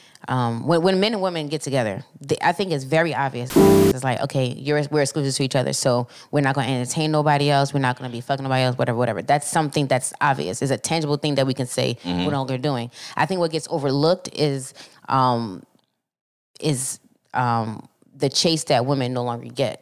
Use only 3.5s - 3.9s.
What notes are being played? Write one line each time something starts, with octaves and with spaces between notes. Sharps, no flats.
G2 E3 A3 D4 G4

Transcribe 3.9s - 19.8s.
It's like, okay, you're we're exclusive to each other, so we're not going to entertain nobody else. We're not going to be fucking nobody else. Whatever, whatever. That's something that's obvious. It's a tangible thing that we can say we're no longer doing. I think what gets overlooked is um, is um, the chase that women no longer get.